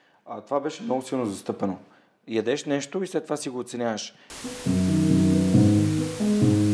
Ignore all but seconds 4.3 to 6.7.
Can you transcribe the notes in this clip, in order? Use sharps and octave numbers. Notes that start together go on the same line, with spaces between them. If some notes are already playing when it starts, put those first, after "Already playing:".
B3
F#2
D#3
F#2
B3
G#2
D#3
B3
G#3
G#2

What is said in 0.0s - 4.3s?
а, това беше много силно застъпено. Ядеш нещо и след това си го оценяваш.